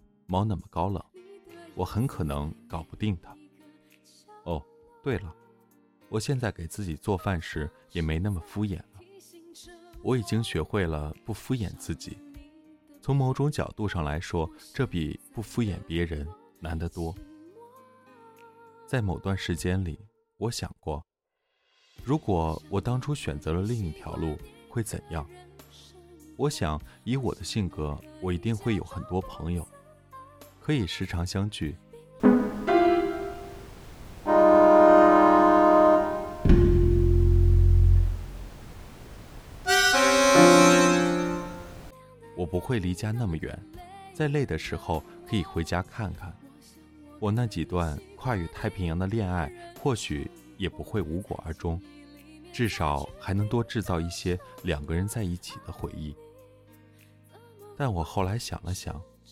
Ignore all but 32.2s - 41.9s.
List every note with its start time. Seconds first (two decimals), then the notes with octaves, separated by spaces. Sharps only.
32.23 G#3 B3
32.67 E4 F4 G4
34.26 G3 G#3 D#4 F4
36.45 F1 F4
39.68 G4 F#5
39.94 C4 C#4
40.34 F3 D4 F4